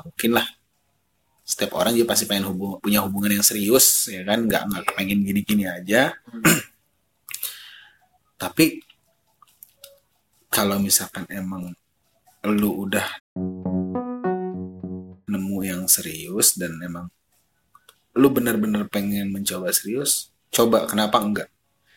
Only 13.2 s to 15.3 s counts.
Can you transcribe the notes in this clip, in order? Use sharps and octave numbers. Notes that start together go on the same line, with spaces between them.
F#2
F#2
B3
F#3 F#4
F#2
F#2